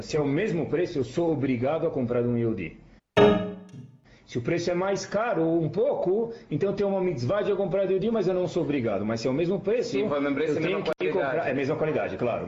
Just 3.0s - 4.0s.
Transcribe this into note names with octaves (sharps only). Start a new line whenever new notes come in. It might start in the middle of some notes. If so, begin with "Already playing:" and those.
G#2 F#3 D4 G#4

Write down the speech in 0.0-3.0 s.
Se é o mesmo preço, eu sou obrigado a comprar um Yehudi.